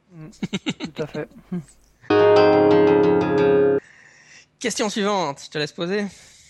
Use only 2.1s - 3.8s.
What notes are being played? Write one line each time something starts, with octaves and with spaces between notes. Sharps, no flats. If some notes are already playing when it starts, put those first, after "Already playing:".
Already playing: G#2 D#4 F#4 G#4 A#4
F3
F2 C4
C#3
F3
F2
F2
C#3
F3